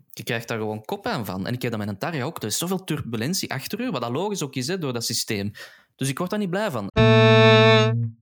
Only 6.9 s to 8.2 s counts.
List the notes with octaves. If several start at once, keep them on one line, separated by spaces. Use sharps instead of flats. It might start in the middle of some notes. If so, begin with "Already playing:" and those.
A#2 A3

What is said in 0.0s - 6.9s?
Je krijgt daar gewoon kop aan van. En ik heb dat met een Targa ook. Er is zoveel turbulentie achter u, wat dat logisch ook is hè, door dat systeem. Dus ik word daar niet blij van.